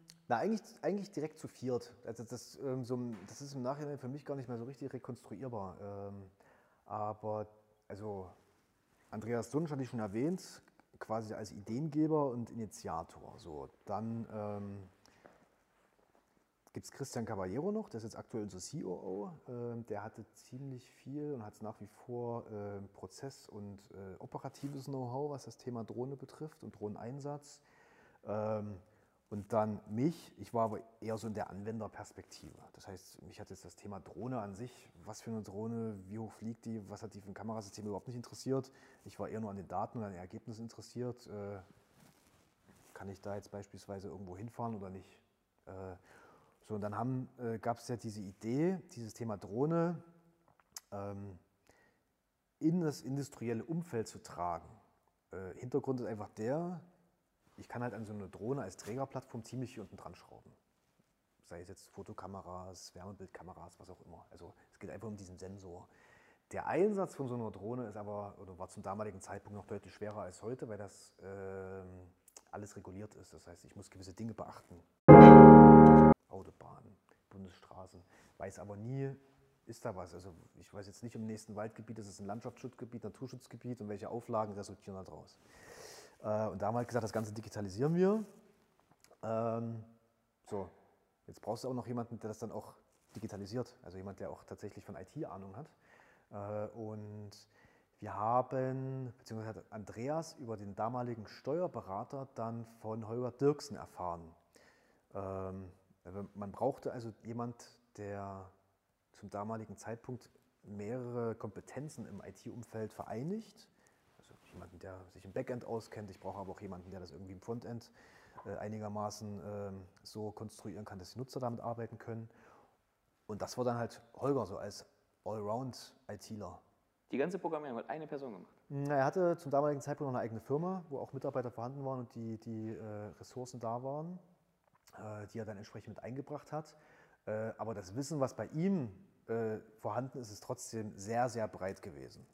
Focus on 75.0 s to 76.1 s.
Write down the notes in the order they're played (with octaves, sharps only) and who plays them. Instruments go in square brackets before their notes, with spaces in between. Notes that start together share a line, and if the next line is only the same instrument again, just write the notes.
[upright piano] D#2 D#3 G3 A#3 G#4 C5